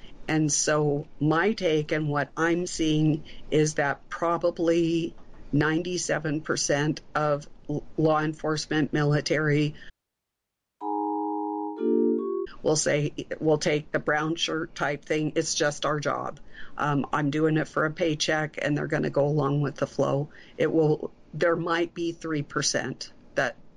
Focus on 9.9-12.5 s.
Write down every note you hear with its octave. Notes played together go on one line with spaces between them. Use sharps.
D#4 G#4 F#5 G#5 A#5 B5
A#3 D4 F4 G4 A4
F4 G4 C#6